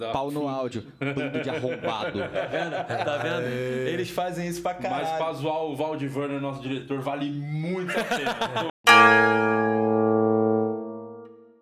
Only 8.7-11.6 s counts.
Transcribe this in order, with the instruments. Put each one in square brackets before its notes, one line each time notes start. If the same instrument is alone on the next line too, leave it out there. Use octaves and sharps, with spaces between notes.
[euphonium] A2 [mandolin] A#3 G#5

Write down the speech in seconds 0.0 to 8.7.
pau no áudio, bando de arrombado. Tá vendo? Eles fazem isso pra caralho. Mas pra zoar o Valdir Werner, nosso diretor, vale muito a pena.